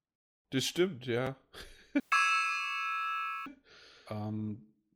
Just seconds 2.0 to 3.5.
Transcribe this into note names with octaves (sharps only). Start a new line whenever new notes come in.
C#6 D6 E6 G#6 C#7 E7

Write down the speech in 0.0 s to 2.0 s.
Das stimmt, ja.